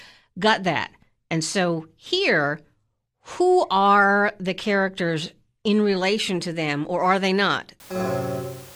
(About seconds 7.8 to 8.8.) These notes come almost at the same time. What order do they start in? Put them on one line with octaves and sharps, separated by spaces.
F#3 A2 F#2 C3